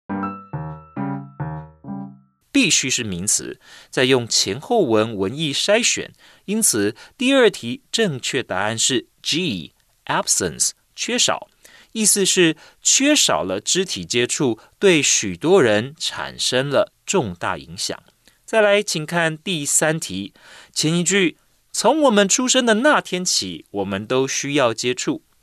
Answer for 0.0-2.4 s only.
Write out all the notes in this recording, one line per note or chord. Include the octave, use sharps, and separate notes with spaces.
G2 G3 A#3
E6
D#2
C#3 G3
D#2
C#3 G3